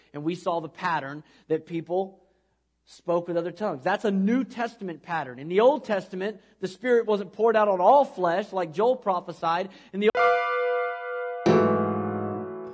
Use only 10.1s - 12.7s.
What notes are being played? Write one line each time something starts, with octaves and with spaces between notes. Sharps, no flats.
B4 F5 D6
G#2 E3 F#3 A3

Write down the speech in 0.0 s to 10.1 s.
and we saw the pattern that people spoke with other tongues. That's a New Testament pattern. In the Old Testament, the Spirit wasn't poured out on all flesh like Joel prophesied. In the